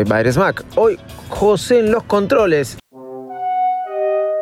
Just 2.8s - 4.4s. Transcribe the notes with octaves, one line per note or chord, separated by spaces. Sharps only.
C3
F#5
G4 D#5